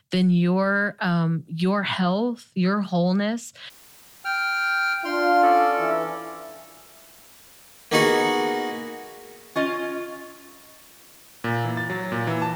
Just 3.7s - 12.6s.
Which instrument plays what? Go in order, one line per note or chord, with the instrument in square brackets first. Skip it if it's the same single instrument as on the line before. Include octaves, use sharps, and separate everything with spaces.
[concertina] G5 F6
[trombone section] D4 F4 [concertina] C6 F6
[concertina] C#4 A4 D5
[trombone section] E3
[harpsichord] A#3 B3 D#4 F#4 G#4 F#5
[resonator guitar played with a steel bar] C#4 F4 D#5
[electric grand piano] A#2
E3
A6
F#3
A#2
E3
A5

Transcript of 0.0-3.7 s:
than your um, your health, your wholeness.